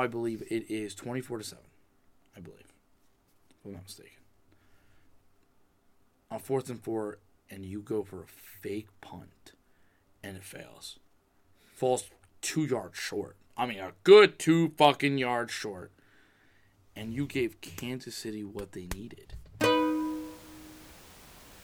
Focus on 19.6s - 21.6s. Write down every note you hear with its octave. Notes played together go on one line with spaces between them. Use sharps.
D#4 B4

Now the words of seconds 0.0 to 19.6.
I believe it is twenty-four to seven. I believe, if I'm not mistaken. On fourth and four, and you go for a fake punt, and it fails. Falls two yards short. I mean, a good two fucking yards short. And you gave Kansas City what they needed